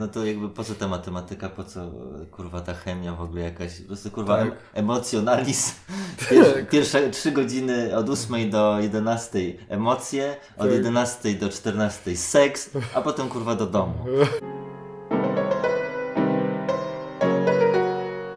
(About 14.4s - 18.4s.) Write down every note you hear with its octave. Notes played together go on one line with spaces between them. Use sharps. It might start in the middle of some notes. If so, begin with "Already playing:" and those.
Already playing: C#3 F#3 A3 C4 G#4
C3 D#3 G3 B3 A4
C5
C#5
C5
B4
C3 D#3 G3 C4
C5
C#3 F#3 A#3 C#5
B4
A#4
F#4